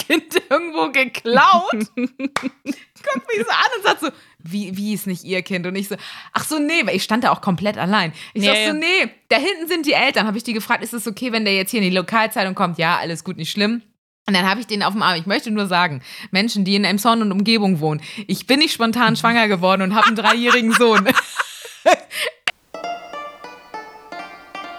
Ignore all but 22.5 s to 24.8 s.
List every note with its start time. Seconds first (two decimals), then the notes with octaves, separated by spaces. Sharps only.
22.74 E5
22.84 F5
23.13 D5
23.44 B4
23.74 A4
24.12 F4
24.19 G4
24.55 G4
24.64 F4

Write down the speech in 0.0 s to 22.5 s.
Kind irgendwo geklaut. guckt mich so an und sagt so, wie, wie ist nicht ihr Kind? Und ich so, ach so, nee, weil ich stand da auch komplett allein. Ich Nee. so, nee, da hinten sind die Eltern. Habe ich die gefragt, ist es okay, wenn der jetzt hier in die Lokalzeitung kommt? Ja, alles gut, nicht schlimm. Und dann habe ich den auf dem Arm. Ich möchte nur sagen, Menschen, die in Emshorn und Umgebung wohnen, ich bin nicht spontan schwanger geworden und habe einen dreijährigen Sohn.